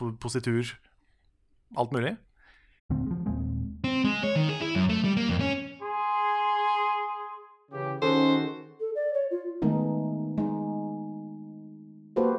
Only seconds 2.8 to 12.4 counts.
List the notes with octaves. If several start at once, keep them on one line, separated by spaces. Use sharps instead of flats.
D#1 D2 D3 C4
F3 G#3
D#1 A#2 G#3 C4
C4
G#3
C#5
D#3
G#4
E4
F#2
A3
G3
A#3
F2
C#4
G#4 C6
C#3 E3 G4
D#3 C#4 F#4 G#4 A4 C5
A4
D5
C#5
F4
D#3 G#3 A3 B3 D#4
G#3 D#4
A#3 F#4 G4 A4 B4 C5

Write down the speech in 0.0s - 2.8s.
positur. Alt mulig.